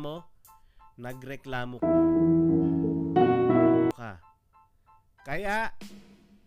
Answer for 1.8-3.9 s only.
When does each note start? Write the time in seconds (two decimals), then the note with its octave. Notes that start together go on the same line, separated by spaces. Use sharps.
1.82 E2 E4 E5
2.16 E3
2.49 F#2
2.83 A3
3.16 B2 F#4 F#5
3.49 B2 E4 E5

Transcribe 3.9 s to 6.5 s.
ka. Kaya,